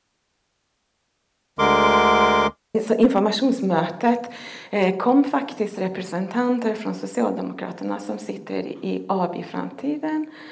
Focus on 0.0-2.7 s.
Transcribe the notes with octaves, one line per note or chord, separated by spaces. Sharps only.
D2 D3 G#3 A#4 C6 D6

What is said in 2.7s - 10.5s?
informationsmötet, Eh, kom faktiskt representanter från Socialdemokraterna som sitter i AB Framtiden